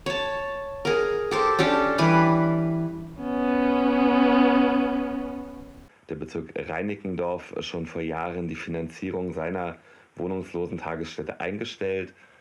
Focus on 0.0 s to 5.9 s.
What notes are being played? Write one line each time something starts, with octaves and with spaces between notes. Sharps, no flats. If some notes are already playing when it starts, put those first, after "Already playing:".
C#5 A5
G#4 A#4
G4 A4 C5
C#4 D4 G4 A4
E3 G3 B4 B5
B3 C#4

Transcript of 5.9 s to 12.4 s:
der Bezirk Reinickendorf schon vor Jahren die Finanzierung seiner wohnungslosen Tagesstätte eingestellt,